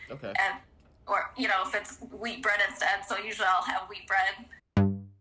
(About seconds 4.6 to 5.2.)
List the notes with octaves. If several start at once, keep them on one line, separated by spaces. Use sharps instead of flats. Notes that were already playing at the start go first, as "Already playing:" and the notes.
G2